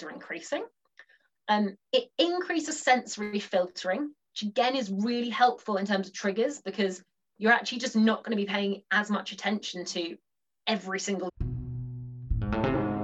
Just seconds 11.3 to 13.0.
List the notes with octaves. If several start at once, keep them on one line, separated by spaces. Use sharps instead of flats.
B2
A2
G#2
A2
C3
G#2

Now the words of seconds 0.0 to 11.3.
are increasing. Um, it increases sensory filtering, which again is really helpful in terms of triggers because you're actually just not going to be paying as much attention to every single